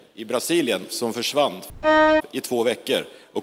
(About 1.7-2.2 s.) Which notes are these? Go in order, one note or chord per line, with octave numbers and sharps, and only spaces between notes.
D#4